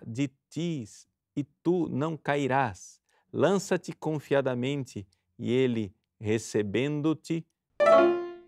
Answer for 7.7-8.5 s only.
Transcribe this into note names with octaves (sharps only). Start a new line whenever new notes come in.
D5
E5
C#4
F4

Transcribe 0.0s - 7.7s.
de ti e tu não cairás. Lança-te confiadamente e ele, recebendo-te,